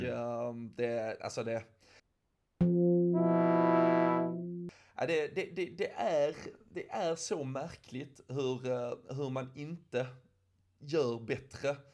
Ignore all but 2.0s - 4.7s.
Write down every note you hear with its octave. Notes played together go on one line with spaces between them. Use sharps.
F3
B2 E4